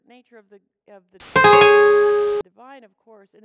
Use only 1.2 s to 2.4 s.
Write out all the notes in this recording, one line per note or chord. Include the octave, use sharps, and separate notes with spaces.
C5
G#4
C#5
G#5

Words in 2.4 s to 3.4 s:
divine of course and